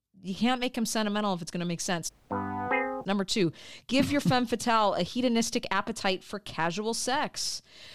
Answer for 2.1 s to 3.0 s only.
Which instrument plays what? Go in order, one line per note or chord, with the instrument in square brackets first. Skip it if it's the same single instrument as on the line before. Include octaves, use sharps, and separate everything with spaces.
[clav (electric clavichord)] G2 [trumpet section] B3
[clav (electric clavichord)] C4 G#4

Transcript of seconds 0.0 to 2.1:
you can't make them sentimental if it's going to make sense.